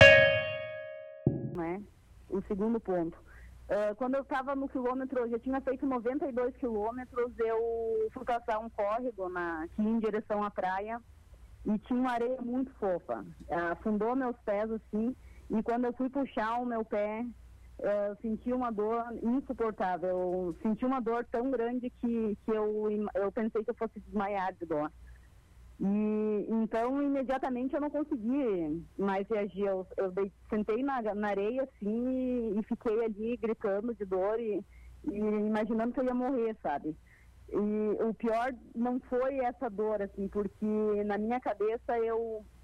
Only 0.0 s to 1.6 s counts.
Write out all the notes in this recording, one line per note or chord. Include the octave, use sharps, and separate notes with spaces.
C#5 D#5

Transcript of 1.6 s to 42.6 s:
né? O segundo ponto. Uh, quando eu estava no quilômetro, eu já tinha feito 92 quilômetros, eu fui passar um córrego na, em direção à praia e tinha uma areia muito fofa. Uh, afundou meus pés assim e quando eu fui puxar o meu pé, eu senti uma dor insuportável. Eu senti uma dor tão grande que, que eu, eu pensei que eu fosse desmaiar de dor. E então imediatamente eu não consegui mais reagir. Eu, eu dei, sentei na, na areia assim e, e, fiquei ali gritando de dor e, e, imaginando que eu ia morrer, sabe? E o pior não foi essa dor, assim, porque na minha cabeça eu,